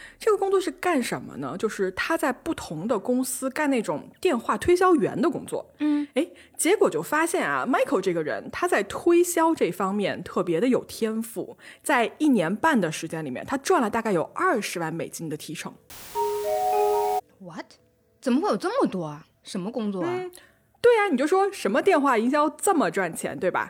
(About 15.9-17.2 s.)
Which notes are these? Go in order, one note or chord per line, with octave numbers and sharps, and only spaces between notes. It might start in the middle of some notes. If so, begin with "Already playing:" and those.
G#4 A#5
D#5 F#5
G#4 G#5
A#5
F#5